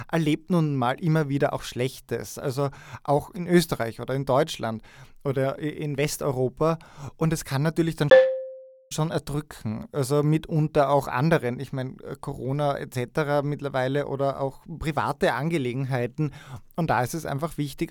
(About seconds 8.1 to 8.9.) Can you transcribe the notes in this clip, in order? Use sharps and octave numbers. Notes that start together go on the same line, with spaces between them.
C5